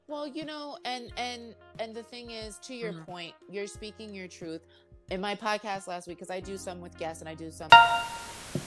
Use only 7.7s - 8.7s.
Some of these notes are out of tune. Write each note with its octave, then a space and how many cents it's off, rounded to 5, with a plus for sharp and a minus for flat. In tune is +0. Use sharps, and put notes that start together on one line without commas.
F5 -5 A#5 -10